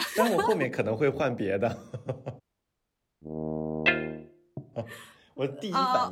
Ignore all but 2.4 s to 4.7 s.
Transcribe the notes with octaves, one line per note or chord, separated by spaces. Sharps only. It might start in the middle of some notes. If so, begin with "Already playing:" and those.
D#2
F4 C5 E5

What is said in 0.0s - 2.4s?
但我后面可能会换别的。